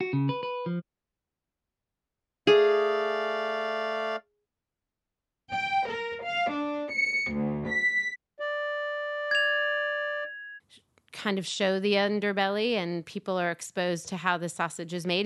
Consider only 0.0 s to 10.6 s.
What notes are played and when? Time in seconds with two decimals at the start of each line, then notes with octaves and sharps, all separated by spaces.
0.01 F#4
0.13 C#3
0.29 B4
0.43 B4
0.66 F3
2.47 A3 G#4 D5 F5
5.53 G5
5.87 A#4
6.23 F5
6.53 D4
6.92 C#7
7.34 D2
7.69 B6
8.40 D5
9.31 G#6 F7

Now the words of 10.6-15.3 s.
kind of show the underbelly and people are exposed to how the sausage is made.